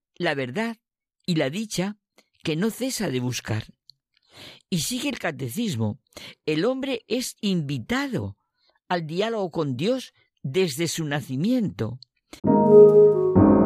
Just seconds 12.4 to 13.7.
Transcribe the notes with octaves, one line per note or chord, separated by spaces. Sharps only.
G#2 D#3 A#3 D#4
G#4
G#4
F#4
G#1 F#2 D#3 F#3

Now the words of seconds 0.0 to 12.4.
la verdad y la dicha que no cesa de buscar. Y sigue el catecismo. El hombre es invitado al diálogo con Dios desde su nacimiento.